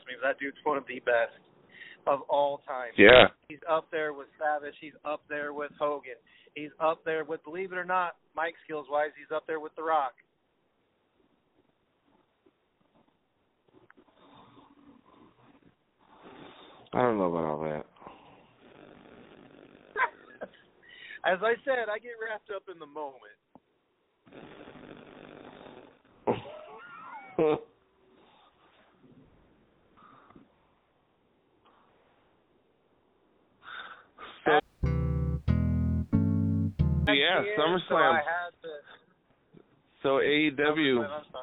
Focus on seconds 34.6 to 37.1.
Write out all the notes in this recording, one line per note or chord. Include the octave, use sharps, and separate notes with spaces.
D2 C3 E3
E2 B2 G#3
G2 E3 A3 C#4
D#2 C#3 F3 G#3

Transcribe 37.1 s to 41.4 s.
yeah, SummerSlam. So, I had to, So AEW,